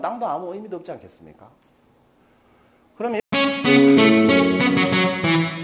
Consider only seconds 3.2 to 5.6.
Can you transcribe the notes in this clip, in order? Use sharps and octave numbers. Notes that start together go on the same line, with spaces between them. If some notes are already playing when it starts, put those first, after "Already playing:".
C#4
C#3 B3
A2 A3
F#2 C#4
F#2 B3
F#3
F#3
E3